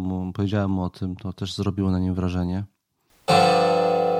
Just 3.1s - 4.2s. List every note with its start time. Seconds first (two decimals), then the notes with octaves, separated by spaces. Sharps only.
3.28 G2 D3 F3